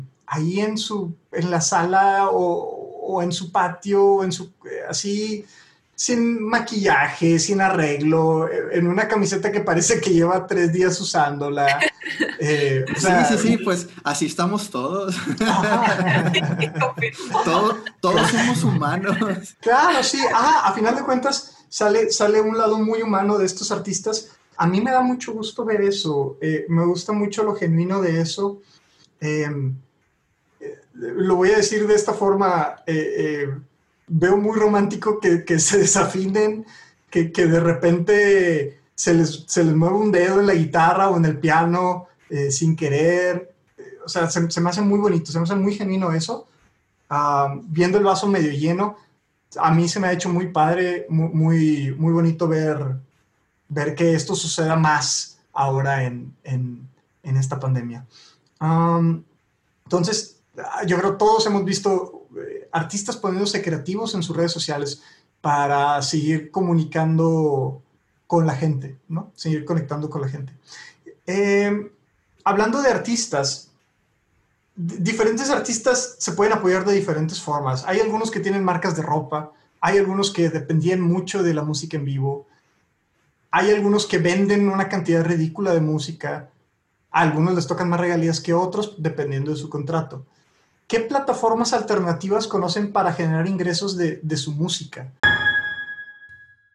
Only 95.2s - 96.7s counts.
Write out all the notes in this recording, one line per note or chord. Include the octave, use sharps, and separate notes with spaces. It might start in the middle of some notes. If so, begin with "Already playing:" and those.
G#6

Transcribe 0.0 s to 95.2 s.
ahí en, su, en la sala o, en su patio, en su, eh, así, sin maquillaje, sin arreglo, eh, en una camiseta que parece que lleva tres días usándola. Sí, sí, sí, pues así estamos todos. todos somos humanos. Claro, sí. Ah, a final de cuentas sale, sale un lado muy humano de estos artistas. A mí me da mucho gusto ver eso. Eh, me gusta mucho lo genuino de eso. Em, eh, lo voy a decir de esta forma. Eh, veo muy romántico que, se desafinen, que, de repente se les, se les mueve un dedo en la guitarra o en el piano sin querer. O sea, se, me hace muy bonito, se me hace muy genuino eso. Ah, viendo el vaso medio lleno, a mí se me ha hecho muy padre, muy, muy, bonito ver, ver que esto suceda más ahora en, en, en esta pandemia. entonces, yo creo que todos hemos visto eh, artistas poniéndose creativos en sus redes sociales para seguir comunicando con la gente, ¿no? Seguir conectando con la gente. Eh, hablando de artistas, diferentes artistas se pueden apoyar de diferentes formas. Hay algunos que tienen marcas de ropa, hay algunos que dependían mucho de la música en vivo, hay algunos que venden una cantidad ridícula de música, a algunos les tocan más regalías que otros dependiendo de su contrato. ¿Qué plataformas alternativas conocen para generar ingresos de, su música?